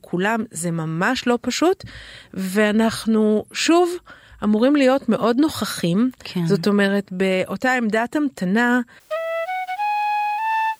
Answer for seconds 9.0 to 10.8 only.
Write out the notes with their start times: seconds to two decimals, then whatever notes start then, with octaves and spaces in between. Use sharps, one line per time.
9.11 D#5
9.16 E5
9.47 F#5
9.68 F#5
9.78 G#5
10.38 A5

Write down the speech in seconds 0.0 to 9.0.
כולם. זה ממש לא פשוט. ואנחנו שוב אמורים להיות מאוד נוכחים. כן. זאת אומרת, באותה עמדת המתנה